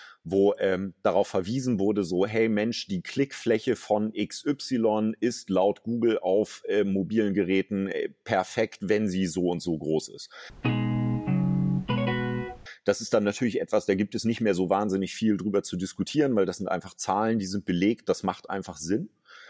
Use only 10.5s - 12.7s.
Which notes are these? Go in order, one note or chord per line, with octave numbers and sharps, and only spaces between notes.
B2 G#3 D#4 G#4
C#3 F#3
B2 G#3 B4
C#5
F#4 B4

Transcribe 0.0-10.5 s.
wo ähm, darauf verwiesen wurde, so, hey Mensch, die Klickfläche von XY ist laut Google auf äh, mobilen Geräten äh, perfekt, wenn sie so und so groß ist.